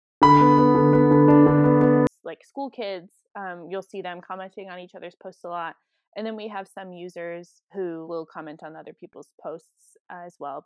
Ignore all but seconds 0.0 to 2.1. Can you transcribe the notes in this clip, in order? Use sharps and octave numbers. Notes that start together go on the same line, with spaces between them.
D3 B5
B3
B3
D3
B3
D3
D4
D3
B3
B3